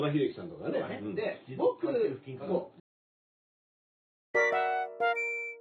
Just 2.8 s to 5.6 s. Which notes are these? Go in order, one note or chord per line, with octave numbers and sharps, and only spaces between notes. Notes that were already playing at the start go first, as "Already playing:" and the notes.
F#4 A#4 D5 B6
E5 F#5
A#4 F5
D7